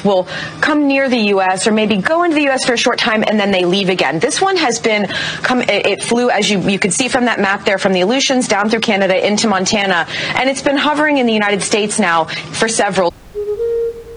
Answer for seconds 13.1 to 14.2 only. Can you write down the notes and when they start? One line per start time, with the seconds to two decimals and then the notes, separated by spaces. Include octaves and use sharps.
13.35 G#4
13.46 G#4
13.58 A#4